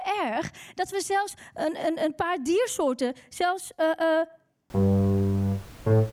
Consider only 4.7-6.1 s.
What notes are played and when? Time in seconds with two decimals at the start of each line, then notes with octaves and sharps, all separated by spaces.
4.74 G2
5.86 A2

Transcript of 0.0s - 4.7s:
erg dat we zelfs een, een, een paar diersoorten zelfs uh, uh,